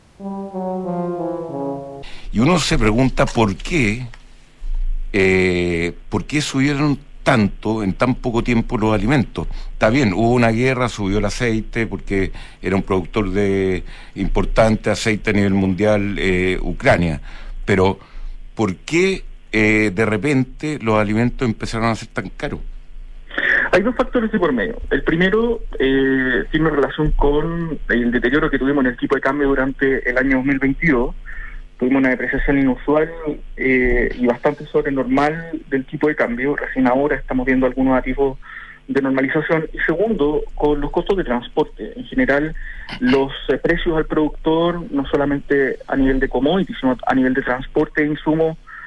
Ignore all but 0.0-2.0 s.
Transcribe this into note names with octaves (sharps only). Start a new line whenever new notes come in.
G3
F#3
F3
E3
C#3